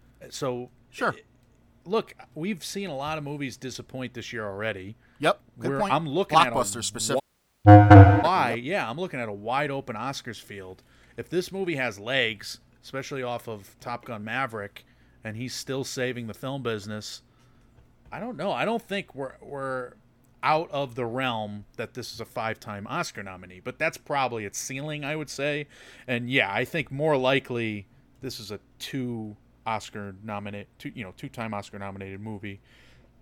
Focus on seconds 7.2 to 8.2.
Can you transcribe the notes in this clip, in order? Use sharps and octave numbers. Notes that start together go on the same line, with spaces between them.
G#2
G#2
G2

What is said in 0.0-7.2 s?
So sure. Look, we've seen a lot of movies disappoint this year already. Yep. Good We're- point. I'm looking at a Blockbuster specifically.